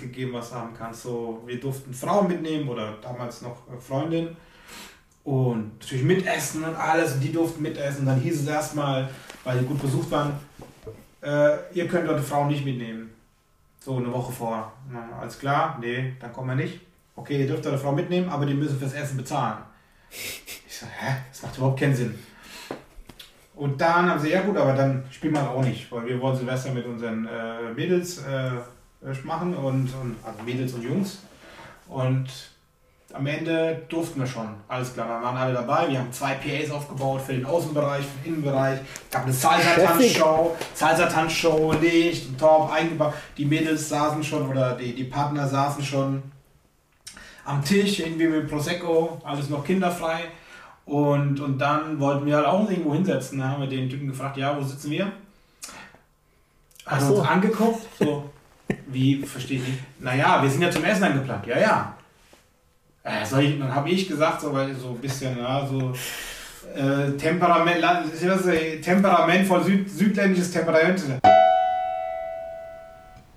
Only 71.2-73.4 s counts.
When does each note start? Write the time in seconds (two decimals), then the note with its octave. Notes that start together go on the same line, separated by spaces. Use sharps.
71.24 E5 F#5